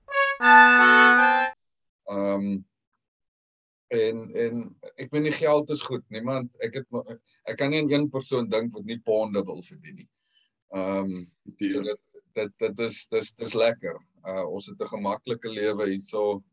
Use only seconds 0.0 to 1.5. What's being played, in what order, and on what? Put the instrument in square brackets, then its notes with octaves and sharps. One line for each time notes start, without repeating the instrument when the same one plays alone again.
[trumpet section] C#5
[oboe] B3 [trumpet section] A5
[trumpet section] F#4 A4
C4 G5 A5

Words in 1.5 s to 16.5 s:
Ehm um, en en ek weet nie geld is goed nie, want ek het ek kan nie aan een persoon dink wat nie ponde wil verdien nie. Ehm um, so dit dit dit is dis dis lekker. Uh ons het 'n gemaklike lewe hierso.